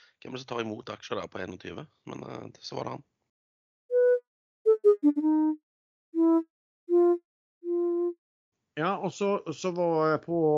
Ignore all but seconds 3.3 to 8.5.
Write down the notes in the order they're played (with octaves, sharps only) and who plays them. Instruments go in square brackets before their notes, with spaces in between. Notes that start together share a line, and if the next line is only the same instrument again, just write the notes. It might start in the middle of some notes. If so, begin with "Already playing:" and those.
[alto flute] B4
A4
G#4
D4
D4
D#4
E4
F4
F4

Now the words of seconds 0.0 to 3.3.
Hvem er det som tar imot aksjer der på 21? Men så var det han.